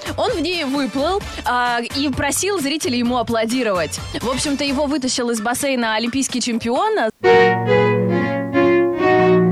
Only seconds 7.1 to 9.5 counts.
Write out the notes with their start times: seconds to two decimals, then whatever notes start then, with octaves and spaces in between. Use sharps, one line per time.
7.24 A#2 F#3 F#4 A#4
7.67 G#4 B4
8.11 C#4 F4
8.54 C#4 F4
8.97 A#2 F3 D#4 F#4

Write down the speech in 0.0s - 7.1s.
Он в ней выплыл а, и просил зрителей ему аплодировать. В общем-то, его вытащил из бассейна олимпийский чемпион.